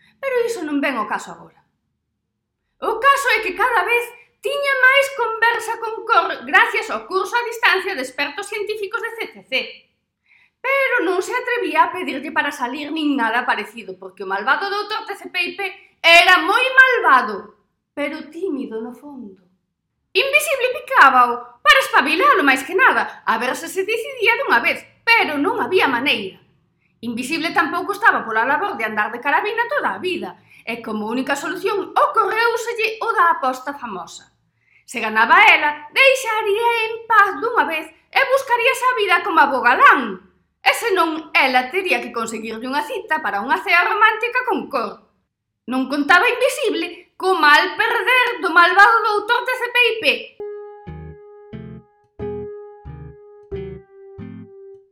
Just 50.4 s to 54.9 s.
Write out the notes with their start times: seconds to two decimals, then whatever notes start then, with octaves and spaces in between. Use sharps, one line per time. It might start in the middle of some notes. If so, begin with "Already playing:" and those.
Already playing: G#4
50.87 D#2 D#3 F#3
51.53 D2 C3 F3 A3
52.19 E2 B2 G3 B3 G#4
52.85 D2 C3 D#3
53.52 D2 C3 D#3 F#3 G4
54.18 G#2 F3 A3 C4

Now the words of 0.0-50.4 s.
pero iso non ven o caso agora. O caso é que cada vez tiña máis conversa con Cor gracias ao curso a distancia de expertos científicos de CCC. Pero non se atrevía a pedirlle para salir nin nada parecido, porque o malvado doutor TCPIP era moi malvado, pero tímido no fondo. Invisible picábao para espabilalo máis que nada, a ver se se decidía dunha vez, pero non había maneira. Invisible tampouco estaba pola labor de andar de carabina toda a vida, e como única solución ocorreuselle o da aposta famosa. Se ganaba ela, deixaría en paz dunha vez e buscaría a vida como a bogalán. E senón, ela tería que conseguirlle unha cita para unha cea romántica con cor. Non contaba invisible co mal perder do malvado doutor de CPIP,